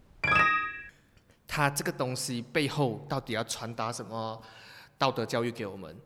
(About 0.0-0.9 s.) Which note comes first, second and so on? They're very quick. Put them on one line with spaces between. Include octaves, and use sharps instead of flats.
D7 G#6 D#6 E7 A#6